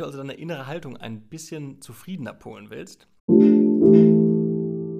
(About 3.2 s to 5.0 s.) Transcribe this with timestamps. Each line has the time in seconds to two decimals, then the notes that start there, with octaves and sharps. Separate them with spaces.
3.28 F3 A3 D4 G4
3.81 E3 A3 E4 G4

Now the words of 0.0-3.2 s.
du also deine innere Haltung ein bisschen zufriedener polen willst,